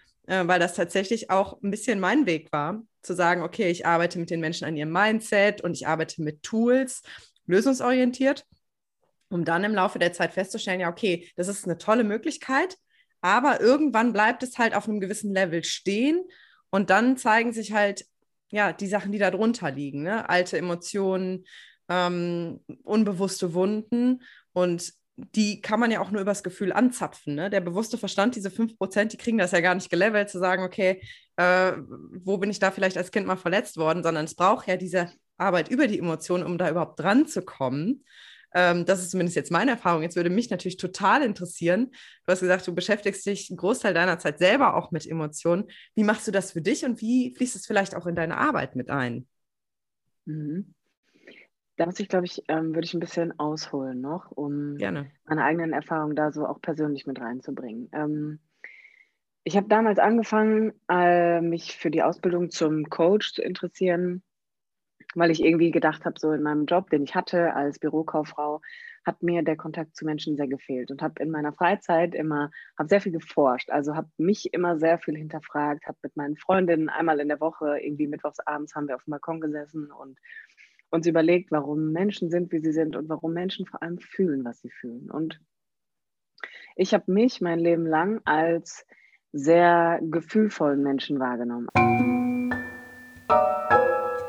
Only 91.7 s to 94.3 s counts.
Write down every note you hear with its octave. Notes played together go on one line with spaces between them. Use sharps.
A#2 F#5 C6 C#7 D7
B3
A6
D5 D#5 F#5 A#5 D6 E6
B4 C5 G#5 E6 G#6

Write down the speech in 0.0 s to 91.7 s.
äh, weil das tatsächlich auch ein bisschen mein Weg war, zu sagen, okay, ich arbeite mit den Menschen an ihrem Mindset und ich arbeite mit Tools, lösungsorientiert, um dann im Laufe der Zeit festzustellen, ja, okay, das ist eine tolle Möglichkeit, aber irgendwann bleibt es halt auf einem gewissen Level stehen und dann zeigen sich halt, ja, die Sachen, die da drunter liegen, ne? alte Emotionen, ähm, unbewusste Wunden und die kann man ja auch nur übers Gefühl anzapfen. Ne? Der bewusste Verstand, diese 5%, die kriegen das ja gar nicht gelevelt, zu sagen, okay, äh, wo bin ich da vielleicht als Kind mal verletzt worden, sondern es braucht ja diese Arbeit über die Emotionen, um da überhaupt dran zu kommen. Ähm, das ist zumindest jetzt meine Erfahrung. Jetzt würde mich natürlich total interessieren. Du hast gesagt, du beschäftigst dich einen Großteil deiner Zeit selber auch mit Emotionen. Wie machst du das für dich und wie fließt es vielleicht auch in deine Arbeit mit ein? Mhm. Da muss ich, glaube ich, ähm, würde ich ein bisschen ausholen noch, um Gerne. meine eigenen Erfahrungen da so auch persönlich mit reinzubringen. Ähm, ich habe damals angefangen, äh, mich für die Ausbildung zum Coach zu interessieren, weil ich irgendwie gedacht habe, so in meinem Job, den ich hatte als Bürokauffrau, hat mir der Kontakt zu Menschen sehr gefehlt und habe in meiner Freizeit immer, habe sehr viel geforscht, also habe mich immer sehr viel hinterfragt, habe mit meinen Freundinnen einmal in der Woche, irgendwie mittwochs abends haben wir auf dem Balkon gesessen und uns überlegt, warum Menschen sind, wie sie sind und warum Menschen vor allem fühlen, was sie fühlen. Und ich habe mich mein Leben lang als sehr gefühlvollen Menschen wahrgenommen.